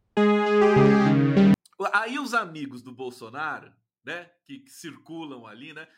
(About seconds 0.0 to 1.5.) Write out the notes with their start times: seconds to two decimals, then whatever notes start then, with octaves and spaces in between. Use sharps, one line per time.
0.17 G#3 G#4
0.46 G#3
0.61 G4
0.76 C#3
1.06 D#3
1.36 G3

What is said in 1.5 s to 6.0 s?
aí os amigos do Bolsonaro né? Que, que, circulam ali, né?